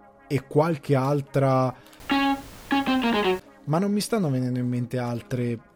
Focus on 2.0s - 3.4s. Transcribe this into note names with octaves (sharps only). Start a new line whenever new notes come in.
C#4
C#4
C4
A#3
G#3
F#3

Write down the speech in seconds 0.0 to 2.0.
e qualche altra,